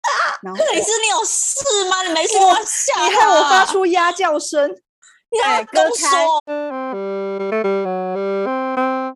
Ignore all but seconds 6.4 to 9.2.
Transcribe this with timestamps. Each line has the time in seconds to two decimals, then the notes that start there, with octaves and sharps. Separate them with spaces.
6.48 D4
6.71 C4
6.93 G3
7.39 G3
7.52 A3
7.64 G3
7.85 F#3
8.16 G3
8.46 C4
8.77 C4